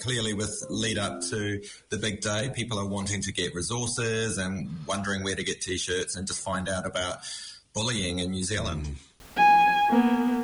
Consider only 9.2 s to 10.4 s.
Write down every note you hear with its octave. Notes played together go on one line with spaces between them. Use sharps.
G#5
A#3 B3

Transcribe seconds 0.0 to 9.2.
Clearly, with lead up to the big day, people are wanting to get resources and wondering where to get t-shirts and just find out about bullying in New Zealand.